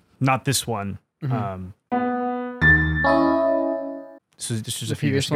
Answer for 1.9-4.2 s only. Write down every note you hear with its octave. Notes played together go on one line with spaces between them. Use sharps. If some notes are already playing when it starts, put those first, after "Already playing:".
B3
D#2 A6
C#4 E4 D#5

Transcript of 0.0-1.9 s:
not this one. Um,